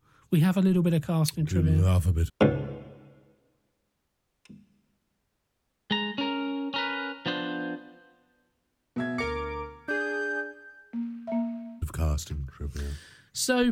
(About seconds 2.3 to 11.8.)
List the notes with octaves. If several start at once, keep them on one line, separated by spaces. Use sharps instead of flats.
C#2 G#2
G#3 A#5
C#4 A#4
C#4 A#4 B4
F3 B3 D4 C5
B2 E5 G#6
D2 A#4 D6 C#7
D4 G#4 G6
A#3
A#3 E5